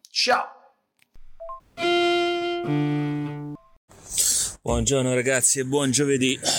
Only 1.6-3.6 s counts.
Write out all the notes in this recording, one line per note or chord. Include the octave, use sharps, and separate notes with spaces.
F4
D3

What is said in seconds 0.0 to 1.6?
Ciao!